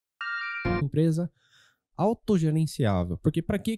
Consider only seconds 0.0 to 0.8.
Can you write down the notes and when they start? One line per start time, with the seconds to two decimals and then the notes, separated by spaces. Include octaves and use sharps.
0.21 D6 F6 G6 A#6
0.41 D7
0.65 D#1 F#2 F3 F4 D7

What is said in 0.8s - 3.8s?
empresa autogerenciável. Porque para que,